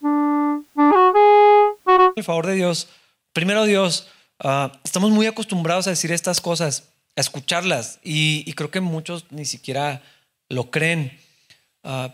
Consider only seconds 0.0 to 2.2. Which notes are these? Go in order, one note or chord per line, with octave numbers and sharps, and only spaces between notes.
D4
D4
G#4
F#4
G#4
F#4
F#4